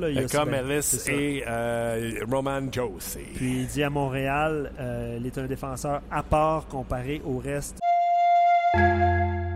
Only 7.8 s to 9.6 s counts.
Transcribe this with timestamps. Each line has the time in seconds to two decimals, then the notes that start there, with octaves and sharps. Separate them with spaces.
7.81 F5
8.74 F2 G#3 G#6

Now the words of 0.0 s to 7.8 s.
Là. Il y a Comme ben, Ellis et euh, Roman Josie. Puis il dit à Montréal, euh, il est un défenseur à part comparé au reste